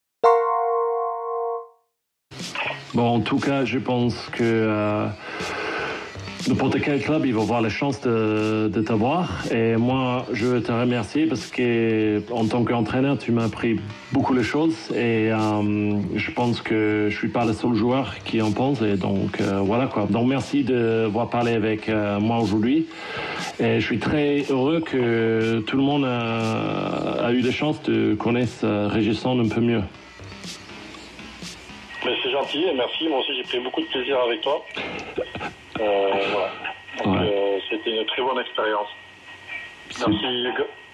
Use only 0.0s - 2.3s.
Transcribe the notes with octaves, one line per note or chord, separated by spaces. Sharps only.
A#4 F5 F#5 A#5 C6 C#6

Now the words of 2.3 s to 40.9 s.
Bon, en tout cas, je pense que euh, n'importe quel club, il va avoir la chance de, de t'avoir. Et moi, je veux te remercier parce que en tant qu'entraîneur, tu m'as appris beaucoup de choses. Et euh, je pense que je suis pas le seul joueur qui en pense. Et donc, euh, voilà quoi. Donc, merci de avoir parlé avec euh, moi aujourd'hui. Et je suis très heureux que tout le monde a, eu la chance de connaître Régis Sand un peu mieux. Mais c'est gentil et merci. Moi aussi, j'ai pris beaucoup de plaisir avec toi. Euh, voilà. Donc, Ouais. euh, c'était une très bonne expérience. Merci, Hugues.